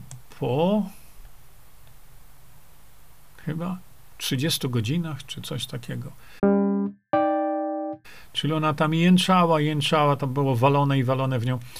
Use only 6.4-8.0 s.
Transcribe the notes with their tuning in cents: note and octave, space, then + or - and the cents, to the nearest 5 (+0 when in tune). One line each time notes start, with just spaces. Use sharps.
G3 +30 C#4 +0
D#4 +5 D5 +0 G5 +0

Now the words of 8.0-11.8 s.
Czyli ona tam jęczała, jęczała, to było walone i walone w nią.